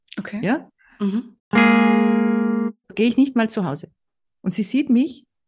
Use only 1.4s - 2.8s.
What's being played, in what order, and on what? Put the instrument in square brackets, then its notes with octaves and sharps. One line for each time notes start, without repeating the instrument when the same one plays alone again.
[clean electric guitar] G#3 A#3 G#4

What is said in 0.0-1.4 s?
Okay. Ja? Mhm.